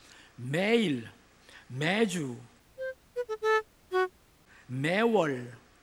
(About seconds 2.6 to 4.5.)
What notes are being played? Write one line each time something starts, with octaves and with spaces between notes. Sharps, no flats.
C5
B4
A4
A4
F#4